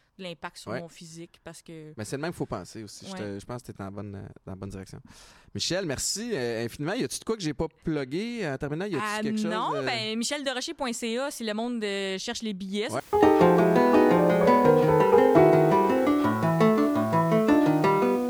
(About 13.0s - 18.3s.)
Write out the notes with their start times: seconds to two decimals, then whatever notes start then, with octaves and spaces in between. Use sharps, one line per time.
13.13 G#4
13.22 D#4 G4 A4
13.40 F3 F#4 G#4
13.58 G#3 E4 F#4
13.76 B3
13.93 D#4 F#4 G#4
14.11 F3
14.17 C5 D5
14.30 G#3
14.41 B4 C#5
14.47 B3
14.64 D#3 A#4 C5
14.82 D#3
14.88 A4 B4
15.00 G3
15.12 G#4 A#4
15.18 C4
15.35 D#3 E4 F#4
15.53 D#3
15.71 G3
15.89 C4
16.07 D4
16.24 A2
16.43 E3
16.60 A3
16.78 D4
16.95 A2
17.13 E3
17.32 A3
17.48 D4 D#4 F4
17.66 D#3
17.84 G3
18.02 B3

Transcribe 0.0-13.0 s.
l'impact sur Ouais. mon physique. Parce que Mais c'est le même qu'il faut penser aussi. Je, te- Ouais. je pense que tu es dans, bonne, euh, dans la bonne direction. Michel, merci euh, infiniment. Y a-tu de quoi que j'ai pas plugué en terminant? Y a-tu Ah, quelque non, chose? euh, ben michelderocher.ca, si le monde euh, cherche les billets, Ouais.